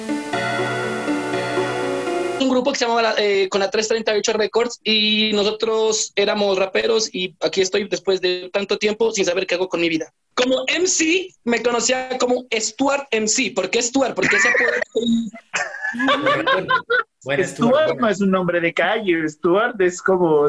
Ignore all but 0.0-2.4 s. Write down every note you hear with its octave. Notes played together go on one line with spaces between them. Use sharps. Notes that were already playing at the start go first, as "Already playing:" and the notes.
Already playing: A3
D4
B1
B2
A3
D4
B1
B2
C#4
F4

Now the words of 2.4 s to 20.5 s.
a un grupo que se llamaba la- eh, con la 338 Records y nosotros éramos raperos y aquí estoy después de tanto tiempo sin saber qué hago con mi vida. Como MC me conocía como Stuart MC. ¿Por qué Stuart? Porque ese apodo- Buena Stuart Stuart. no es un nombre de calle, Stuart es como